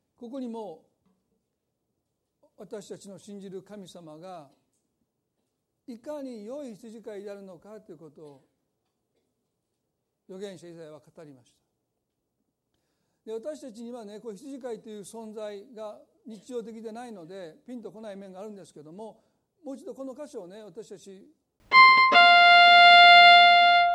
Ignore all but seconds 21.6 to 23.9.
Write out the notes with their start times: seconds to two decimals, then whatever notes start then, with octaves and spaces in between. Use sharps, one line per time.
21.72 C6
22.12 F5